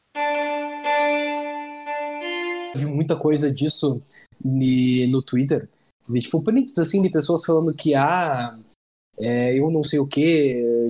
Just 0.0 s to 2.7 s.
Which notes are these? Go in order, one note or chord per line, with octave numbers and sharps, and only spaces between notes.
D4
D4
D4
F4